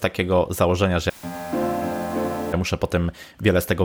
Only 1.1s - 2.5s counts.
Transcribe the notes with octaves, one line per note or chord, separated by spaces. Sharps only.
F2
D3 A3 C4 F4
F2
D3 A3 C4 F4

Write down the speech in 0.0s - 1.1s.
takiego założenia, że